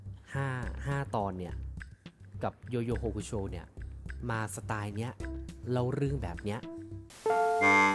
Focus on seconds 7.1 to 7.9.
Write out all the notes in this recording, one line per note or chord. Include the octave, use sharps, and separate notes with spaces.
A4 F5
G2 C7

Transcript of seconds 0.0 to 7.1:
ห้าห้าตอนเนี่ยกับโยโยโฮคุโชเนี่ยมาสไตล์เนี้ยเล่าเรื่องแบบเนี้ย